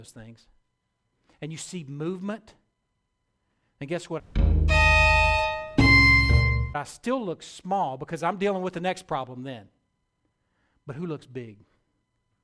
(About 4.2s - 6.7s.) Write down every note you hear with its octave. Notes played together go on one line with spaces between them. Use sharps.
G1 D#2
D#5 A5
C2 A2 C#4 C6
C#2 A#2